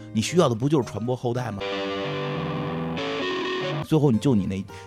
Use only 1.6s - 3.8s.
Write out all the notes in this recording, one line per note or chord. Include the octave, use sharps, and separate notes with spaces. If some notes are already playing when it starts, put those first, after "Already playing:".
Already playing: G4 B4
D4
D3
E2
E2
C#4 A4 C#5
F#4
E4
F#4
D3 C#5